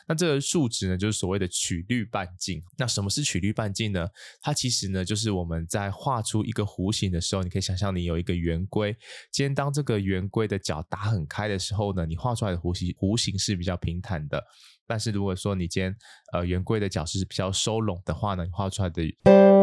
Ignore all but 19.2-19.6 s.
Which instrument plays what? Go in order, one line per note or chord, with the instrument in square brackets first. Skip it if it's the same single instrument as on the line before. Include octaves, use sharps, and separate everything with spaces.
[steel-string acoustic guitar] G3 C5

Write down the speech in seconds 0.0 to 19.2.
那这个数值呢，就是所谓的曲率半径。那什么是曲率半径呢？它其实呢，就是我们在画出一个弧形的时候，你可以想象你有一个圆规，今天当这个圆规的角打很开的时候呢，你画出来的弧形弧形是比较平坦的。但是如果说你今天呃圆规的角是比较收拢的话呢，你画出来的